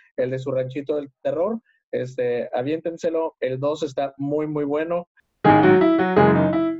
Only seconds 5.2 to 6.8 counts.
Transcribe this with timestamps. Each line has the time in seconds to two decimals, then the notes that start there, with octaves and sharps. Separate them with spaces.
5.44 A1 G#2 D#3 G#3 G#4
5.63 F#3 F#4
5.81 E4
5.98 F#3 F#4
6.16 F#1 F#2 C#3 E3 G#3 G#4
6.35 D#4
6.53 E4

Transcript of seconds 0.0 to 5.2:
el de su ranchito del terror. Este, aviéntenselo. El 2 está muy, muy bueno.